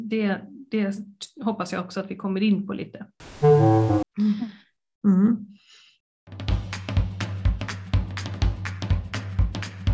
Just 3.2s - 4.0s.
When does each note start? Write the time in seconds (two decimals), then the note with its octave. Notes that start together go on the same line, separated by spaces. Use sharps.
3.43 D3
3.55 A2
3.89 G#2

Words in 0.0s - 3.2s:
Det, det hoppas jag också att vi kommer in på lite.